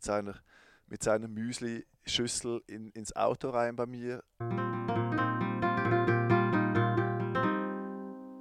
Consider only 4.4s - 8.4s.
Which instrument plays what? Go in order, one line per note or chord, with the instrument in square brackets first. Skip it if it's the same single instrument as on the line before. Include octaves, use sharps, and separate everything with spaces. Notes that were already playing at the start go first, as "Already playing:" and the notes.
Already playing: [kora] A#2
G3
C4
G3
A#3
A#2
D#4
A#2 C4
G3
G3 F4
G4
A#2
F4
A#2 G4
G3 F4
G3 D#4
A#2 F4
A#2 G4
G3
C4
G3 D#4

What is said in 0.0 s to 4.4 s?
seiner, mit seiner Müsli-Schüssel in, ins Auto rein bei mir